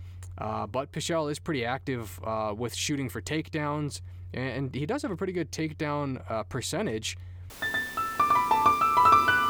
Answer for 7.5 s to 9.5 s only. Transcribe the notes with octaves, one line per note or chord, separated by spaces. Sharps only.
A6
A6
E6
D6
D6
B5
A5
D6
E6
B5
E6
D6
F#6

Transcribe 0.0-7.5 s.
but Pichel is pretty active with shooting for takedowns, and, and, he does have a pretty good takedown percentage.